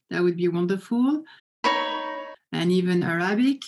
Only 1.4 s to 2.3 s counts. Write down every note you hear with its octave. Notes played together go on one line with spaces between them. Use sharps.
D#4 C#5 B5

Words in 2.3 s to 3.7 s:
And even Arabic.